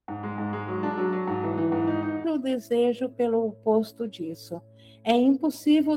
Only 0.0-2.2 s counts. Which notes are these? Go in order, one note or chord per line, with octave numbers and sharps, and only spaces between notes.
G#2
G#3
G#2
G#3
F#3
D4
F#3
F#3
G#2
E3
E3
G#2
D#4
D#4